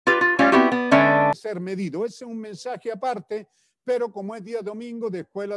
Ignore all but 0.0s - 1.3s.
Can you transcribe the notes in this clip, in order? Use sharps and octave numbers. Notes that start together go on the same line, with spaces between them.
F4 G4 B4
F4
G3 A3 C#4 F4 G4
B3 C4 E4 F#4 G4
B3
D3 G#3 C#4 D4 B4 E5